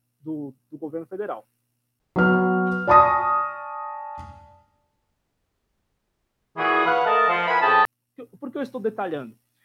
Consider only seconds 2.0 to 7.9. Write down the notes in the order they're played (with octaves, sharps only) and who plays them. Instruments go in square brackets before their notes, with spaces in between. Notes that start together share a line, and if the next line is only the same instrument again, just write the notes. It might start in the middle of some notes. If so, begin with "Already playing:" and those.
[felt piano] F#3 B3 F6
D5 G#5 A5 C#6 D#6 A#6
[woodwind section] A#2 E3 E4 F#4 G#4
B4 F5 F#5
A3 A#4 D#5 A5
F3
E4 A#4 B4 F#5 G#5 B5
F2 C#4 G#4 G5 A5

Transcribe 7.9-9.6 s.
Por que eu estou detalhando?